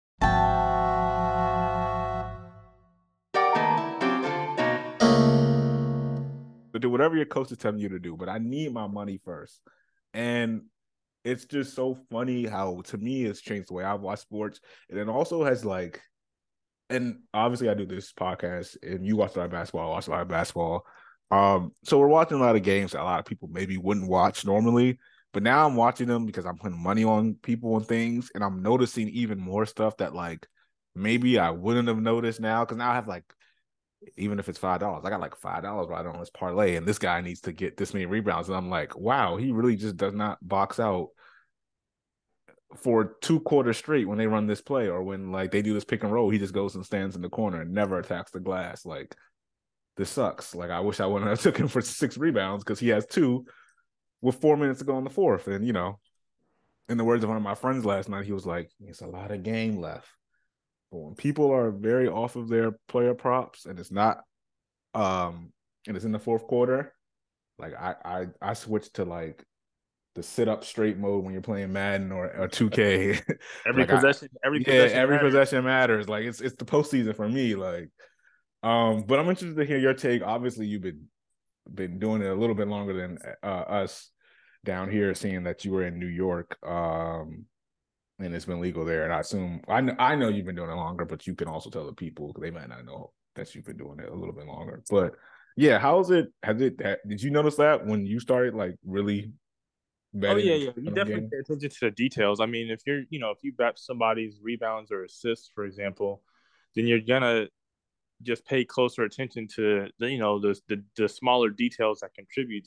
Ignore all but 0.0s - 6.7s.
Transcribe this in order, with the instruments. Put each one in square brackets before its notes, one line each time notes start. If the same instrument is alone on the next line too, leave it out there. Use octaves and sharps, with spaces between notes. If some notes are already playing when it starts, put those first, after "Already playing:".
[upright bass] G#1 G#2 [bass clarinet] F3 [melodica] F#4 E5 [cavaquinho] G5 A5
[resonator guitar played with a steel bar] G4 A#4 D5 F#5 G5
D#3 A3 A#3 B4
E4
F#3 C4 C#4 F4 G4
D3 D4 F4 A4 C5
B2 A#3 D#4 F#4 C#5
[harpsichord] C#2 A3 A#3 D#5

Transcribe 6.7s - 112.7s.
or do whatever your coach is telling you to do. But I need my money first. And it's just so funny how to me it's changed the way I watch sports. And it also has like and obviously I do this podcast and you watch a lot of basketball, I watch a lot of basketball. Um, so we're watching a lot of games that a lot of people maybe wouldn't watch normally. But now I'm watching them because I'm putting money on people and things, and I'm noticing even more stuff that like maybe I wouldn't have noticed now because now I have like even if it's five dollars, I got like five dollars right on this parlay, and this guy needs to get this many rebounds, and I'm like, wow, he really just does not box out for two quarters straight when they run this play, or when like they do this pick and roll, he just goes and stands in the corner and never attacks the glass. Like this sucks. Like I wish I wouldn't have took him for six rebounds because he has two with four minutes to go in the fourth, and you know, in the words of one of my friends last night, he was like, "It's a lot of game left." But when people are very off of their player props and it's not um and it's in the fourth quarter, like I I I switched to like the sit up straight mode when you're playing Madden or, or 2K. every like possession, I, every yeah, possession every matters. possession matters. Like it's it's the postseason for me. Like, um, but I'm interested to hear your take. Obviously, you've been been doing it a little bit longer than uh, us down here, seeing that you were in New York. Um, and it's been legal there. And I assume I know, I know you've been doing it longer, but you can also tell the people they might not know that you've been doing it a little bit longer. But yeah, how's it? Has it? Did you notice that when you started like really? Oh yeah, yeah. You definitely game? pay attention to the details. I mean, if you're, you know, if you bet somebody's rebounds or assists, for example, then you're gonna just pay closer attention to the, you know, the, the the smaller details that contribute